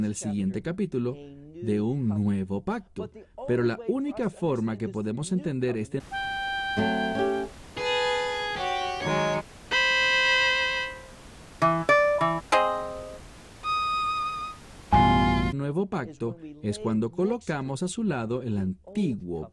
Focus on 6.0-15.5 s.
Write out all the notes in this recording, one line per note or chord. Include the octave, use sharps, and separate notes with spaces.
G5
F#3 A3 C4
C#4 G4
G#4 B4 A5
F#4 G4 C#5
D#3 F#3 G#3 C#5
C5 B5
E3
D5
E3
C4 G#4 C5 D#5
D#6
A1 F#2 B2 G3 F4 G#5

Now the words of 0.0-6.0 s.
el siguiente capítulo, de un nuevo pacto. Pero la única forma que podemos entender este